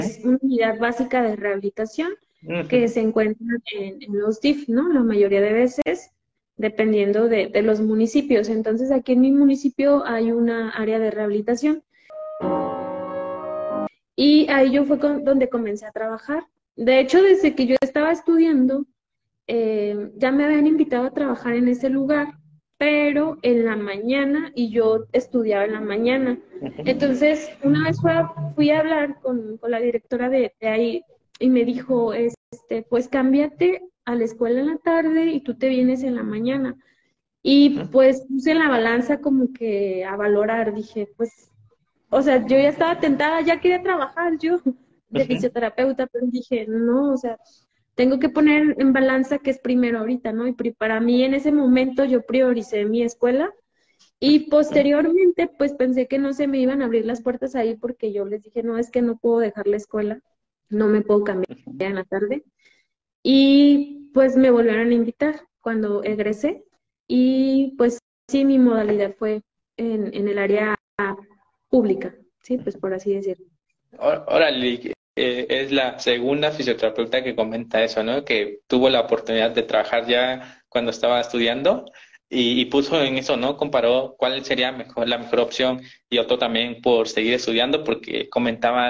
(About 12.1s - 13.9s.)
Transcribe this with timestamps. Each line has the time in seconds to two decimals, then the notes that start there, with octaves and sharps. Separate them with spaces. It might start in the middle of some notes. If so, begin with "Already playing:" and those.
Already playing: D#5
12.39 F#3 C4 D#4 A4 C#5
13.05 C#5
13.37 D#5
13.70 G#3 C4 D#4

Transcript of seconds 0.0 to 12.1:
es una unidad básica de rehabilitación que se encuentra en, los DIF, ¿no? La mayoría de veces, dependiendo de, de los municipios. Entonces, aquí en mi municipio hay una área de rehabilitación